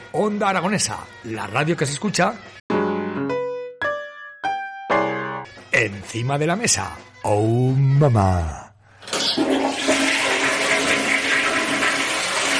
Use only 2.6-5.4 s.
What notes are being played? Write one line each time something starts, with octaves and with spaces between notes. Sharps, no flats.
G2 F#3 G#3
C#3
B4
D5 G#6
G5 G6
C2 G#4 C#5 D5 C6 C7